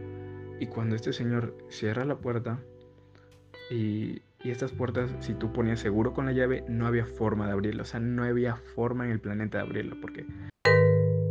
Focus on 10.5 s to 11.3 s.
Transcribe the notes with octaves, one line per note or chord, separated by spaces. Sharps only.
G#2 D#3 A#4 B4